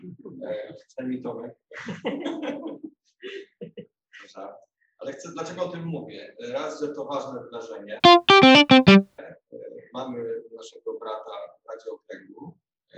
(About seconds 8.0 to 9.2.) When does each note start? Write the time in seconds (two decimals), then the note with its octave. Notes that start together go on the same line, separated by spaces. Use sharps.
8.05 F4
8.30 G4
8.43 C4
8.55 D4
8.71 C4
8.88 G3